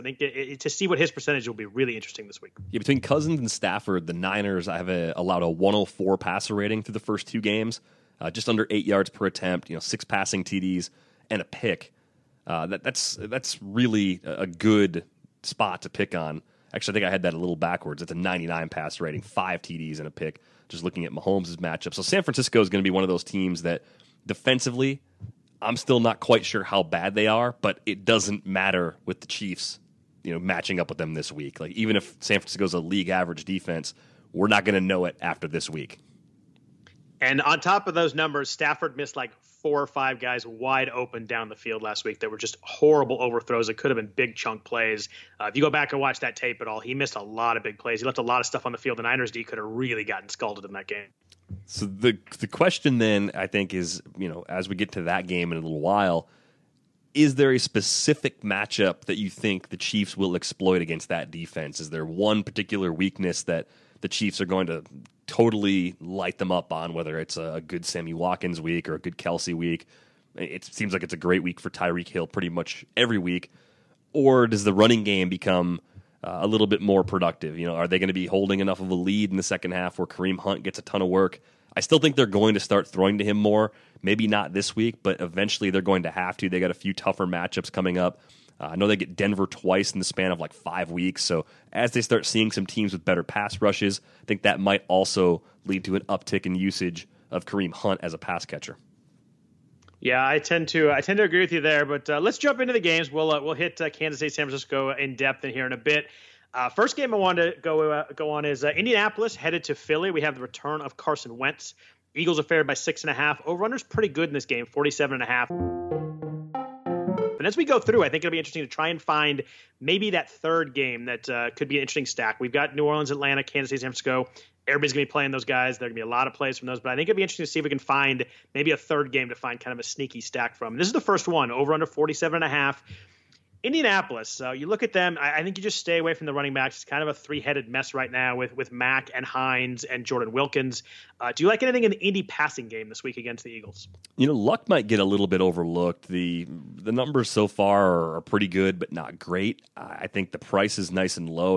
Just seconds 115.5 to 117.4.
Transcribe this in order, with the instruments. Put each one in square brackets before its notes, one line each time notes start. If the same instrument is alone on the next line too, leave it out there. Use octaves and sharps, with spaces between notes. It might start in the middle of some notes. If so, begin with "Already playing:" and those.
Already playing: [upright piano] F3
[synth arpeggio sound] F2
D#3
D#3
C4
[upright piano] F3 [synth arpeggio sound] C4
[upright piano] F#3
[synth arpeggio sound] A4